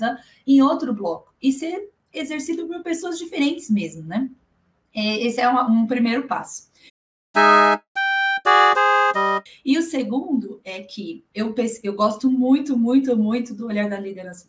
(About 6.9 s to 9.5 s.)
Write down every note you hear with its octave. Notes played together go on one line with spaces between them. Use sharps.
G#3 D#4 E5 G#5
G5
F#4 G#4 D5
G#4 C5
G3 D#5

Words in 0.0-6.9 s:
da, em outro bloco. E ser exercido por pessoas diferentes mesmo, né? É, esse é um, primeiro passo.